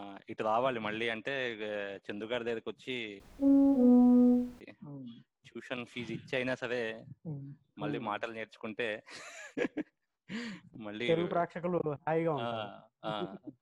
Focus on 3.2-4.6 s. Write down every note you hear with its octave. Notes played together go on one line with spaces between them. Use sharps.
C#4
B3